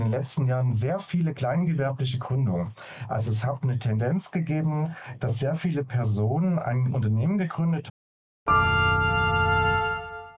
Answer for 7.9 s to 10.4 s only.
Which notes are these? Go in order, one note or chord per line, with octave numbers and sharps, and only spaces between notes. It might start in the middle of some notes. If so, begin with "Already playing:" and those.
F#1 D#2 A4 F5 D6